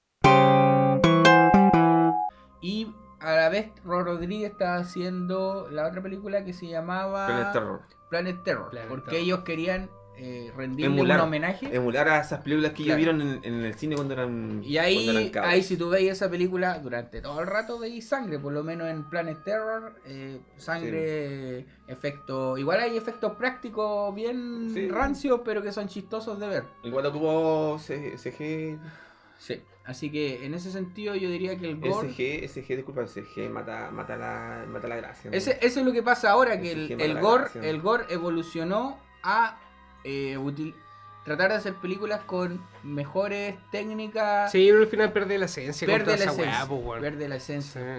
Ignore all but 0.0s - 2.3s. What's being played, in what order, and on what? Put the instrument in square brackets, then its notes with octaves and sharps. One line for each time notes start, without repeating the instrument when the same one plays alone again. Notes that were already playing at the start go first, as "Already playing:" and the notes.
[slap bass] C#3 [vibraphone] G3 C5 [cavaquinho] G4 C6
[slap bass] E3 [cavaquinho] C#6
[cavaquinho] C5 [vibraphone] F#5 G#5
[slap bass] G3
E3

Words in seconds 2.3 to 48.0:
y a la vez Ro Rodríguez estaba haciendo la otra película que se llamaba Planet Terror. Planet Terror, Planet porque Terror. ellos querían eh, rendirle Emular. un homenaje. Emular a esas películas que Claro. ya vieron en, en el cine cuando eran Y cuando ahí, eran ahí si tú veis esa película, durante todo el rato veis sangre, por lo menos en Planet Terror, eh, sangre, efecto, igual hay efectos prácticos bien Sí. rancios, pero que son chistosos de ver. Igual tuvo CG, Sí. Así que en ese sentido yo diría que el gore... SG, SG, disculpa, SG mata, mata, la, mata la gracia. ¿no? Ese, eso es lo que pasa ahora, que el, el gore, gracia. el gore evolucionó a eh, util- tratar de hacer películas con mejores técnicas, Sí, pero al final pierde la esencia con pierde toda la esa esencia. pues, pierde la esencia.